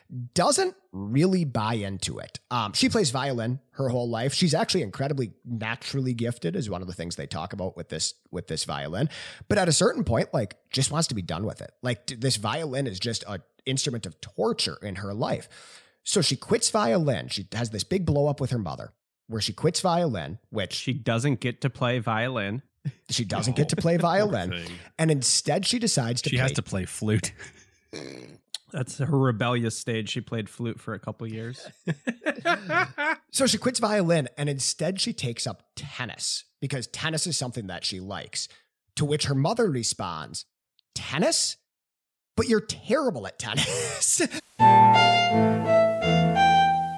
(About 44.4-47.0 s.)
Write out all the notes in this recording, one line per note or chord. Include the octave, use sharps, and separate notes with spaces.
A#2 G3 A5
F5
A2 E3 A3
E5
E2 E3 A3 F5
G5